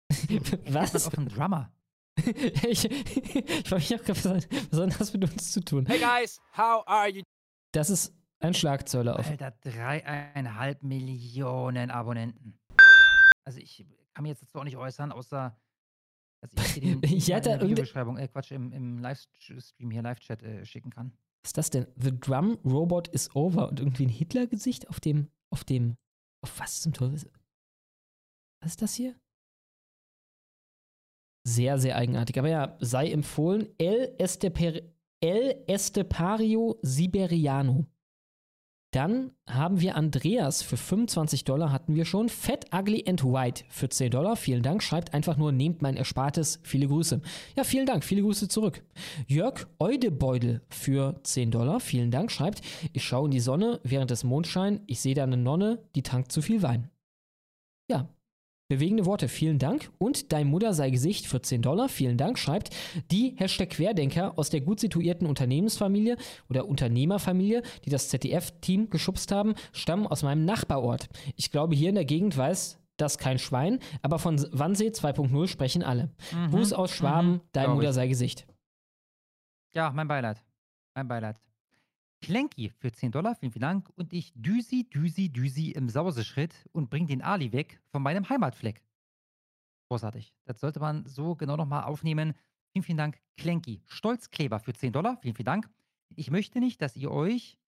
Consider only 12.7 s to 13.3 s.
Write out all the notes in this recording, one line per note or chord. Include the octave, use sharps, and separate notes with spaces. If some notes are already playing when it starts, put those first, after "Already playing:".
G6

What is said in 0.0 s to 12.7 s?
Was? ist auf ein Drummer? ich ich frage mich auch, was soll das mit uns zu tun? Hey guys, how are you? Das ist ein Schlagzeuler auf. Alter, dreieinhalb Millionen Abonnenten.